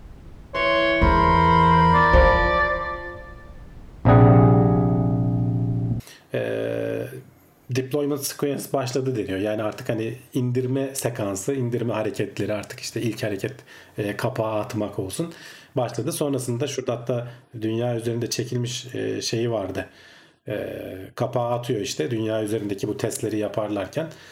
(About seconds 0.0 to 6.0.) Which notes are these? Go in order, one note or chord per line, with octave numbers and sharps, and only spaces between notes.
E3 C#5 C6
E2 A#4 C5 B5
D5
F3 F4
A#1 C3 G3 G#4 F#5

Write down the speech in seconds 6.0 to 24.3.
e, deployment sequence başladı deniyor. Yani artık hani indirme sekansı, indirme hareketleri artık işte ilk hareket e, kapağı atmak olsun başladı. Sonrasında şurada hatta dünya üzerinde çekilmiş e, şeyi vardı. E, kapağı atıyor işte dünya üzerindeki bu testleri yaparlarken.